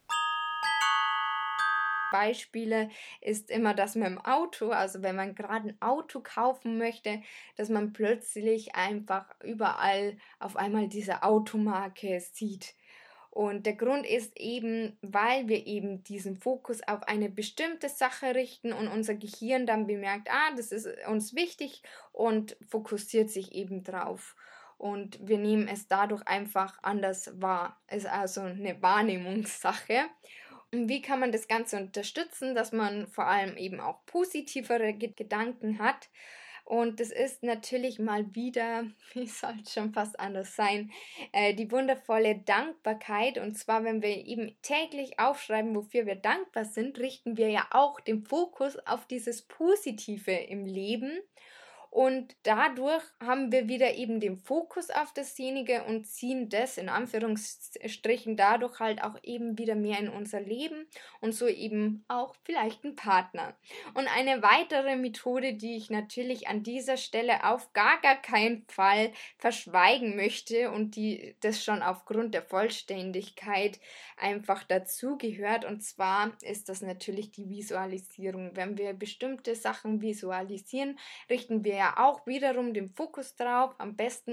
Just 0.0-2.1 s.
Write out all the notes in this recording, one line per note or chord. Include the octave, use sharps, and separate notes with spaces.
A#5 D#6 G#6 F7 G7
A5 G#6 B6 G7
C#6 D#6 F#6 C#7 F7 F#7
D#6 G6 G#6